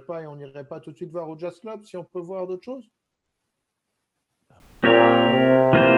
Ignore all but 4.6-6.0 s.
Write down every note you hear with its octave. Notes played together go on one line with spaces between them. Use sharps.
A#2 C4 G4 A#4 C#5
C3
E3 A#3 F4 C5